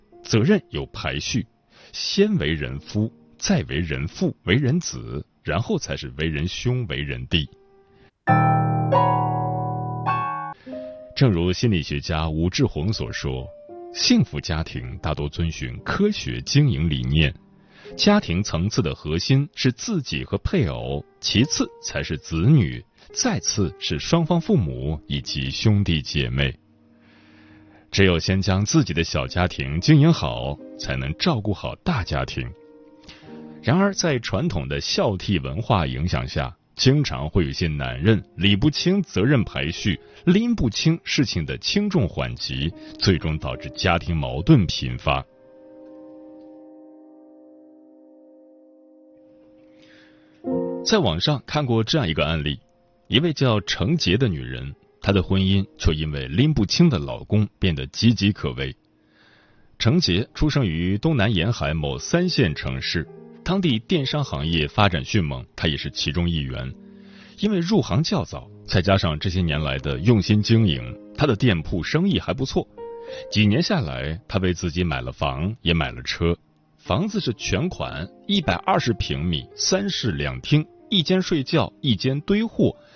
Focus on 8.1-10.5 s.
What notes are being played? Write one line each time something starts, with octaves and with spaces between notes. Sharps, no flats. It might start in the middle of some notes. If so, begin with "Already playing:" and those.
D#1 G5 E6 A6
C#5 F#5 G#5 A#5 B5
G#5 A5 C#6 F#6 G6 E7